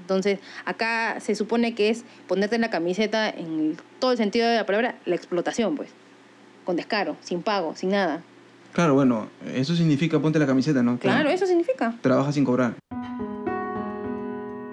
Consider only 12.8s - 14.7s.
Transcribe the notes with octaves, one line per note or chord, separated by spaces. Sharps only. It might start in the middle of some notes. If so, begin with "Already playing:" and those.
B3
G#3
F#4
G#3
B3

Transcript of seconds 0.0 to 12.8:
Entonces, acá se supone que es ponerte la camiseta en todo el sentido de la palabra, la explotación, pues. Con descaro, sin pago, sin nada. Claro, bueno, eso significa ponte la camiseta, ¿no? Claro, eso significa. Trabaja sin cobrar.